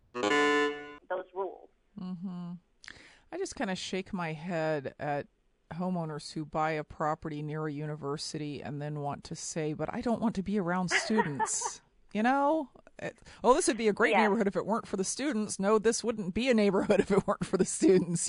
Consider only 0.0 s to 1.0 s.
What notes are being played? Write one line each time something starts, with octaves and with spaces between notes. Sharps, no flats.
B2
G#2
D3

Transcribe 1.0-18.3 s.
those rules. Mm-hmm. I just kind of shake my head at homeowners who buy a property near a university and then want to say, but I don't want to be around students. you know, oh, this would be a great yes. neighborhood if it weren't for the students. No, this wouldn't be a neighborhood if it weren't for the students.